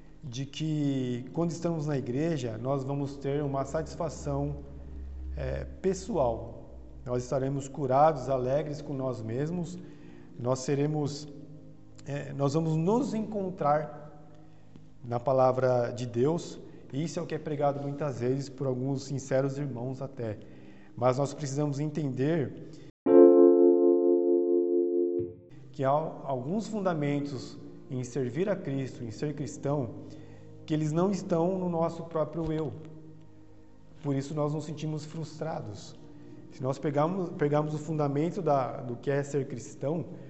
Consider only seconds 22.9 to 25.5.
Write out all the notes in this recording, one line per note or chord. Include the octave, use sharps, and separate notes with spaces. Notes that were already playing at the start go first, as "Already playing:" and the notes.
C#4 F4 A4 C5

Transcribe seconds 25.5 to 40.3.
que há alguns fundamentos em servir a Cristo, em ser cristão, que eles não estão no nosso próprio eu. Por isso nós nos sentimos frustrados. Se nós pegarmos, pegarmos o fundamento da, do que é ser cristão,